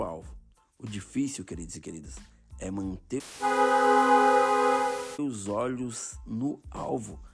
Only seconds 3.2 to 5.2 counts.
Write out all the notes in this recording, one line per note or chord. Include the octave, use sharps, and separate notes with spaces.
C4 G#4 B4